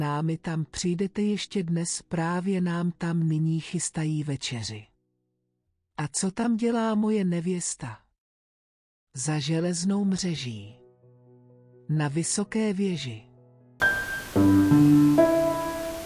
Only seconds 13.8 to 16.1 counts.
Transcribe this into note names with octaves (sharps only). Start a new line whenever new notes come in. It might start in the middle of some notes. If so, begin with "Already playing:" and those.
G6
G2
D3
E4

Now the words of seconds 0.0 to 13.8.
námi tam přijdete ještě dnes, právě nám tam nyní chystají večeři. A co tam dělá moje nevěsta? Za železnou mřeží. Na vysoké věži.